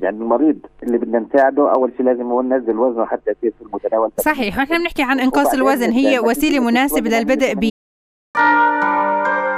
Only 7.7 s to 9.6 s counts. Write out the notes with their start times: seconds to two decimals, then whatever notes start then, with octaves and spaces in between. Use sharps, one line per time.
8.35 D4 A#4 D5
8.82 G3
9.25 C5